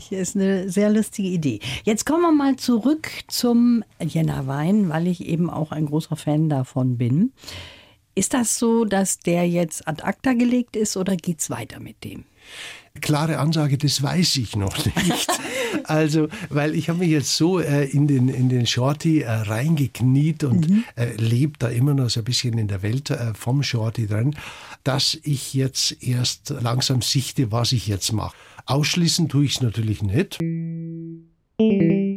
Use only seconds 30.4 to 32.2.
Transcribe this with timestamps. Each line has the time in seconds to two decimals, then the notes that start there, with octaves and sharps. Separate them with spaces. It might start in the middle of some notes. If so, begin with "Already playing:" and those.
Already playing: E3
31.59 A3
31.70 G3
31.80 E3
31.90 G3